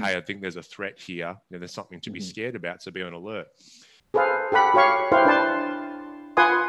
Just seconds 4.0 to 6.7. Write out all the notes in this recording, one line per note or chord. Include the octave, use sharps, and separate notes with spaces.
G#4 A4 B4 C5 F5
G4 A4 F#5 B5
F#4 G4 C#5 F5 C#6
E4 G4 B4 C5 F5 C6
D4 B4 A5 C6
F4 B4 F#5 G#5 C6 D#6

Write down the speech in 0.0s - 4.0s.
hey, I think there's a threat here. You know, there's something to be mm-hmm. scared about, so be on alert.